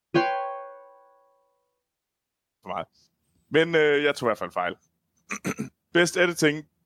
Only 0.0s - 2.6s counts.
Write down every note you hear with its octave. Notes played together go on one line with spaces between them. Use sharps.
B4 C#5 G5 C6